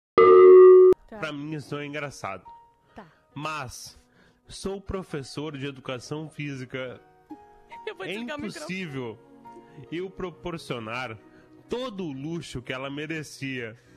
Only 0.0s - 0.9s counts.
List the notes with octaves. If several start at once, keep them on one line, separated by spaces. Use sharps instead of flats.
F#4